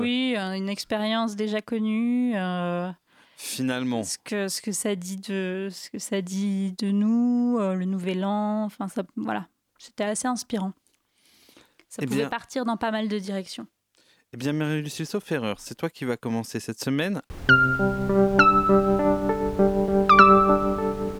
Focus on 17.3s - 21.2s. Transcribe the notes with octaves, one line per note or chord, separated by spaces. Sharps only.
C3 F6
G3
G3
D4 E6
G3
D4
A4
G3
G3
D6
G3 E6
D4
A4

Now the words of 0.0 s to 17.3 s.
Oui, une expérience déjà connue. Euh, Finalement. Ce que, ce, que ça dit de, ce que ça dit de nous, le nouvel an, enfin, ça, voilà. C'était assez inspirant. Ça eh pouvait partir dans pas mal de directions. Eh bien, Marie-Lucie, sauf erreur, c'est toi qui vas commencer cette semaine.